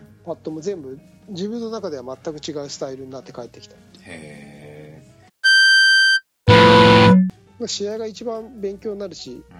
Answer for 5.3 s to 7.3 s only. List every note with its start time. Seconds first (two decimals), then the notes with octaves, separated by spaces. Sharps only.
5.44 G6
6.49 A2 F3 B4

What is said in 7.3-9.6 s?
まあ試合が一番勉強になるし